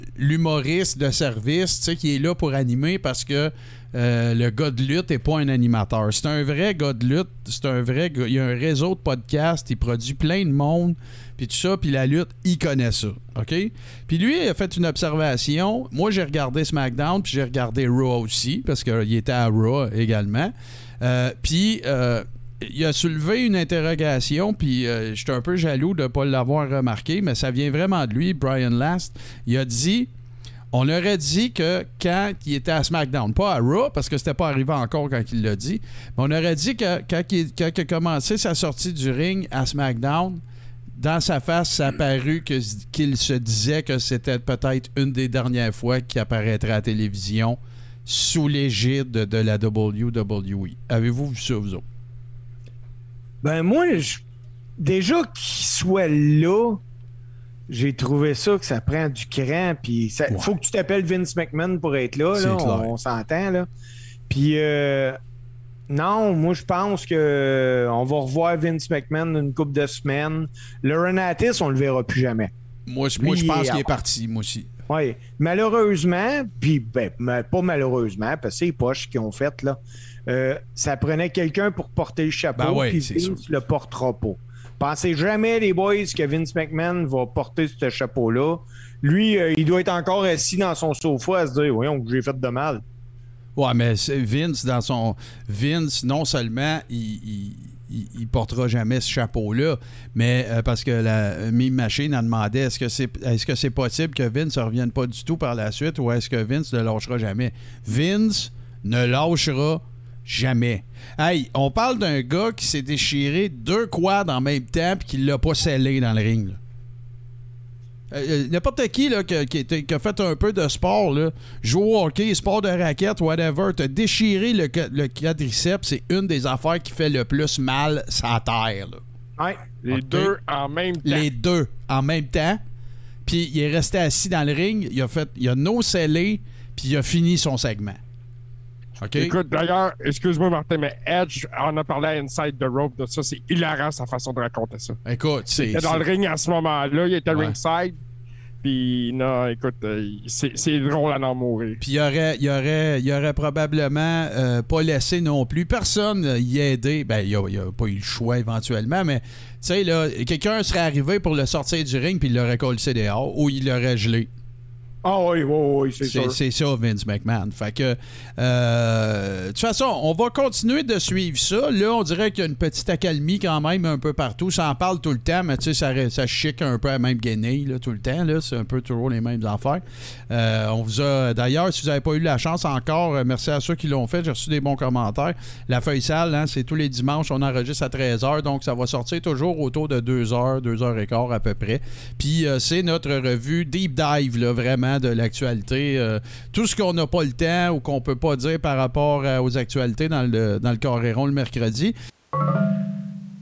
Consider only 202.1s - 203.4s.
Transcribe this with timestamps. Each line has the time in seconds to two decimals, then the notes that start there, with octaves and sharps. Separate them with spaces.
202.33 D3
202.41 F#3
202.48 E3
202.55 G3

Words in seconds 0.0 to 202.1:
l'humoriste de service, tu sais, qui est là pour animer parce que euh, le gars de lutte est pas un animateur. C'est un vrai gars de lutte, c'est un vrai gars. Il y a un réseau de podcasts, il produit plein de monde, puis tout ça, puis la lutte, il connaît ça, OK? Puis lui, il a fait une observation. Moi, j'ai regardé SmackDown, puis j'ai regardé Raw aussi, parce qu'il était à Raw également. Euh, puis... il a soulevé une interrogation, puis euh, j'étais un peu jaloux de ne pas l'avoir remarqué, mais ça vient vraiment de lui, Brian Last. Il a dit on aurait dit que quand il était à SmackDown, pas à Raw, parce que c'était pas arrivé encore quand il l'a dit, mais on aurait dit que quand il, quand a commencé sa sortie du ring à SmackDown, dans sa face, ça a paru qu'il se disait que c'était peut-être une des dernières fois qu'il apparaîtrait à la télévision sous l'égide de la WWE. Avez-vous vu ça, vous autres? Ben, moi, je- déjà qu'il soit là, j'ai trouvé ça que ça prend du cran. Puis il Ouais. faut que tu t'appelles Vince McMahon pour être là. On on s'entend. là. Puis euh, non, moi je pense que euh, on va revoir Vince McMahon une couple de semaines. Le Renatis, on le verra plus jamais. Moi, je- moi, pense qu'il est parti, moi aussi. Oui. Malheureusement, puis ben, pas malheureusement, parce que c'est les poches qui ont fait, là. euh, ça prenait quelqu'un pour porter le chapeau, Ben ouais, puis Vince le portera pas. Pensez jamais, les boys, que Vince McMahon va porter ce chapeau-là. Lui, euh, il doit être encore assis dans son sofa à se dire Voyons, que j'ai fait de mal. Ouais, mais Vince, dans son. Vince, non seulement il, il, portera jamais ce chapeau-là, mais euh, parce que la Mime Machine a demandé est-ce que c'est possible que Vince ne revienne pas du tout par la suite ou est-ce que Vince ne lâchera jamais? Vince ne lâchera jamais. Hey, on parle d'un gars qui s'est déchiré deux quads en même temps puis qui l'a pas scellé dans le ring. Euh, euh, N'importe qui là, qui, qui était- qui a fait un peu de sport, là, joue au hockey, sport de raquette, whatever, te déchirer le, le quadriceps, c'est une des affaires qui fait le plus mal sur terre. là. Ouais. Les deux en même temps. Les deux en même temps. Puis il est resté assis dans le ring, il a fait, il a no scellé, puis il a fini son segment. Écoute, d'ailleurs, excuse-moi Martin, mais Edge en a parlé à Inside the Rope de ça. C'est hilarant sa façon de raconter ça. Écoute, Il c'est. était dans le ring à ce moment-là, il était Ouais. ringside. Puis non, écoute, euh, c'est drôle à en mourir. Puis il aurait, il aurait, il aurait probablement euh, pas laissé non plus personne euh, y aider. Ben, il a, il a pas eu le choix éventuellement, mais tu sais, là, quelqu'un serait arrivé pour le sortir du ring puis il l'aurait collé dehors ou il l'aurait gelé. Ah oui, oui, oui, c'est sûr. c'est ça, Vince McMahon. Fait que, euh, de toute façon, on va continuer de suivre ça. Là, on dirait qu'il y a une petite accalmie quand même un peu partout. Ça en parle tout le temps, mais tu sais, ça, ça chic un peu à la même guenille là, tout le temps. C'est un peu toujours les mêmes affaires. Euh, on vous a, d'ailleurs, si vous n'avez pas eu la chance encore, euh, merci à ceux qui l'ont fait. J'ai reçu des bons commentaires. La feuille sale, hein, c'est tous les dimanches. On enregistre à 13h, donc ça va sortir toujours autour de 2h, 2h15 à peu près. Puis euh, c'est notre revue deep dive, là, vraiment, de l'actualité. Euh, tout ce qu'on n'a pas le temps ou qu'on peut pas dire par rapport euh, aux actualités dans le, dans le Coréron le mercredi.